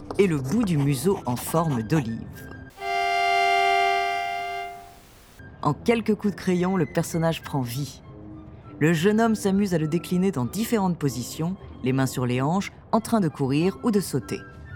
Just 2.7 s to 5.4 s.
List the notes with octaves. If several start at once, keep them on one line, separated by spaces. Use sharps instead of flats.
G4 F5